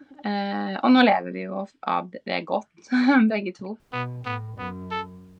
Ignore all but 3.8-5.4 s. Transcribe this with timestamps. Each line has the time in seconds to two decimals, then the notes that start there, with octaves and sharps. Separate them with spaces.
3.92 B2 B3
4.25 A2 B3
4.58 F#2 B3
4.91 A4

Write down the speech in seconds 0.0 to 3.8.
Eh, og nå lever vi jo av det godt, begge to.